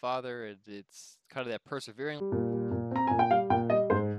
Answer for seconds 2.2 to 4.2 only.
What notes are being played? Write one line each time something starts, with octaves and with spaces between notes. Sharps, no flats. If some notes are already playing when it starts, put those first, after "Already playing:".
Already playing: G3
A#2
G3
A#2
C4 A#5
A#2 G#5
G5
G3 F5
A#2 G5
G3 D#5
G#2 C5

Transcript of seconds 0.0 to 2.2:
father. It, it's kind of that persevering